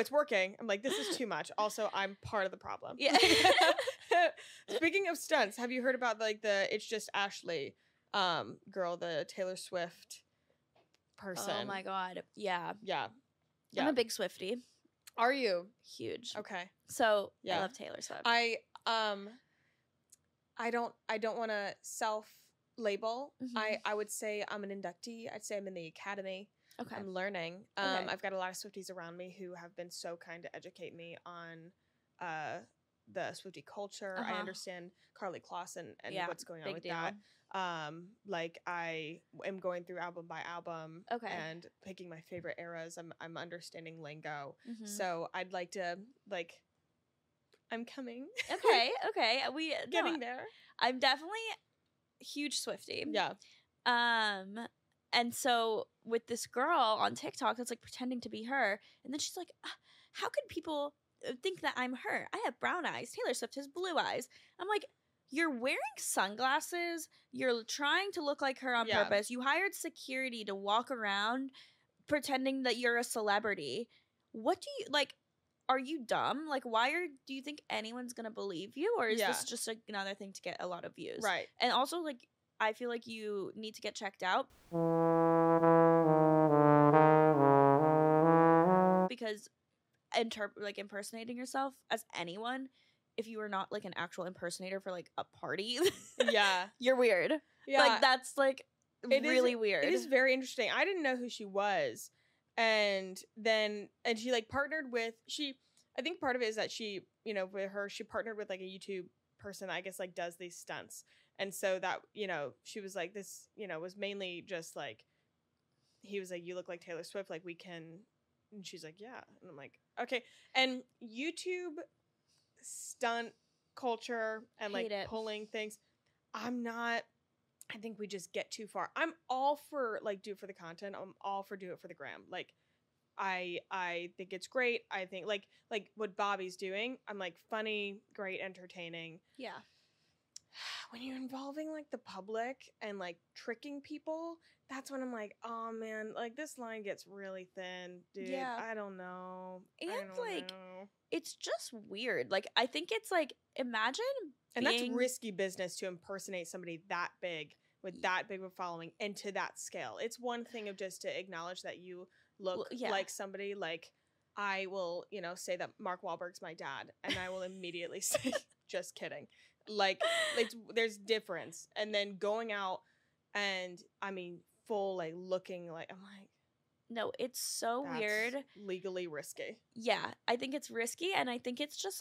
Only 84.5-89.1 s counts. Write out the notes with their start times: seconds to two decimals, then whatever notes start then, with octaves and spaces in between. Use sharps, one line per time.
84.74 E3
85.61 E3
86.06 D#3
86.49 D3
86.93 D#3
87.36 C#3
87.80 D#3
88.23 E3
88.67 F#3